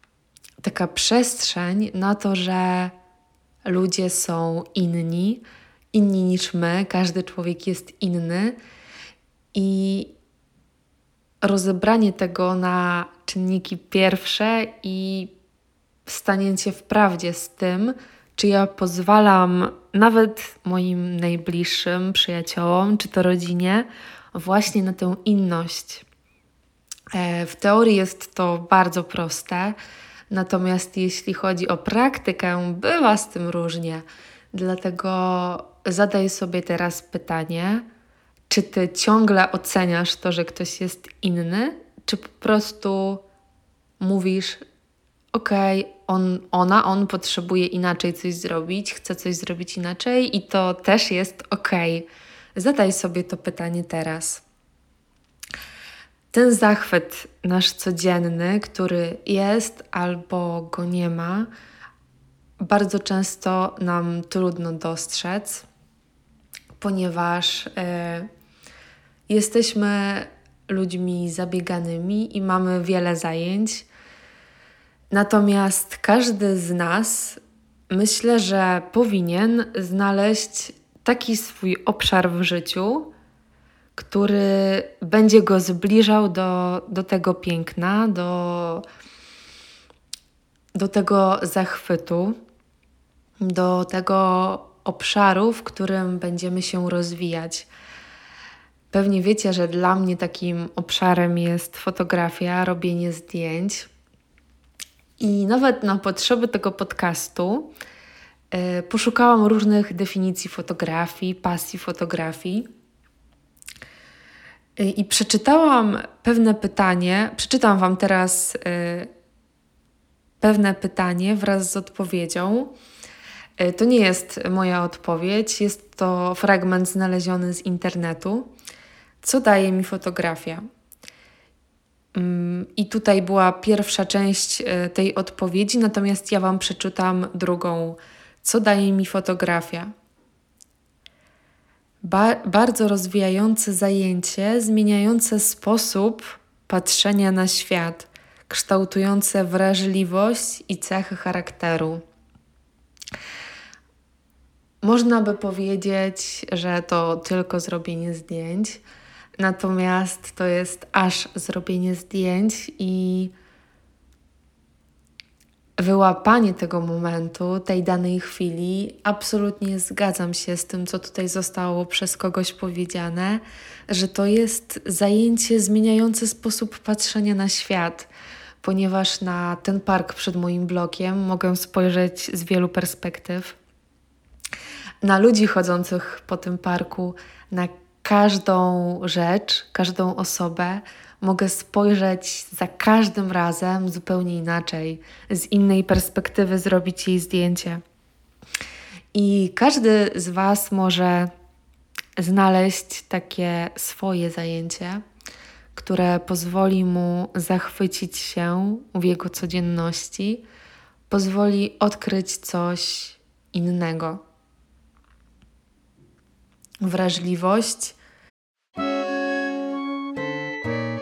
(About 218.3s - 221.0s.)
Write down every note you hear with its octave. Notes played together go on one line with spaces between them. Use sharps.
G#3 C#4 F#4 C#5 E5
C#4 G#6
C#6
D3 A4 C5 B6
A#2 D#4 C#5 D5